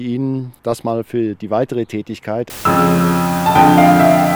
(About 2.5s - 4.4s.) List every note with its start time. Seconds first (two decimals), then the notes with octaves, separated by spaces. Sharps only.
2.65 F2 C#3 F3 E6
3.46 A5
3.55 F2 D3 F3 G5
3.78 F5
4.00 E5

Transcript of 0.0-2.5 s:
Ihnen das mal für die weitere Tätigkeit.